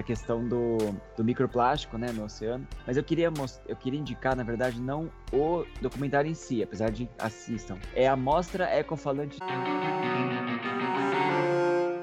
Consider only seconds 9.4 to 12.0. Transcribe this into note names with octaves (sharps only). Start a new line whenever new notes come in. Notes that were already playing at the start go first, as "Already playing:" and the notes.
Already playing: F#3
C3
D3
D#3
B2
C3
B2
A#2
B2 G3
C3 F#3
C#3 G3
D3 F#3
F3